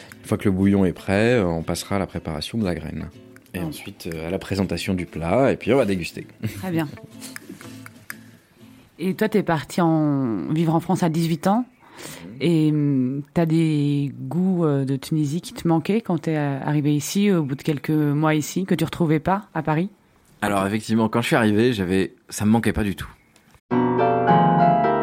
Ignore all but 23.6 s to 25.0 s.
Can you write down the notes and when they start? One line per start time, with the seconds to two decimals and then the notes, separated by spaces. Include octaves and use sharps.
23.71 F2 B2 D4 B4 A#5
23.98 G4 A4 D5 F5
24.27 D2 D#3 F3 G#4 G#5 F#6
24.58 E5 F5 B5
24.84 E4 G4 A#4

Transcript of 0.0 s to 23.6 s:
Une fois que le bouillon est prêt, on passera à la préparation de la graine. Et Ah. ensuite à la présentation du plat, et puis on va déguster. Très bien. Et toi, t'es parti en vivre en France à 18 ans? Et hum, t'as des goûts euh, de Tunisie qui te manquaient quand t'es euh, arrivé ici, au bout de quelques mois ici, que tu retrouvais pas à Paris? Alors effectivement, quand je suis arrivé, j'avais, ça me manquait pas du tout.